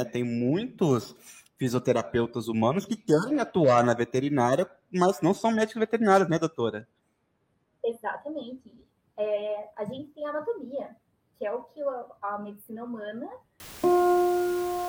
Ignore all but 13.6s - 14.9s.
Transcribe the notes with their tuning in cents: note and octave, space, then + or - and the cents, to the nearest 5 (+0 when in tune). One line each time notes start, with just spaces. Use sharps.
F4 +30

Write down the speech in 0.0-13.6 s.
Tem muitos fisioterapeutas humanos que querem atuar na veterinária, mas não são médicos veterinários, né, doutora? Exatamente. É, a gente tem anatomia, que é o que a, a medicina humana